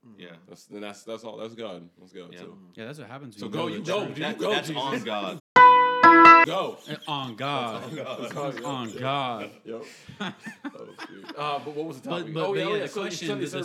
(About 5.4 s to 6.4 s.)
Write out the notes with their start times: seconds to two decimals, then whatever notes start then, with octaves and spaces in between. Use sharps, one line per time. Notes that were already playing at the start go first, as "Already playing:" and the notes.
5.56 B4
6.03 E4
6.25 E5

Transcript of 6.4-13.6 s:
Go. On God. On God. Yep. oh, shoot. Uh, but what was the But, topic? but, oh, but yeah, yeah, yeah, the Sunday- question, Sunday the, the.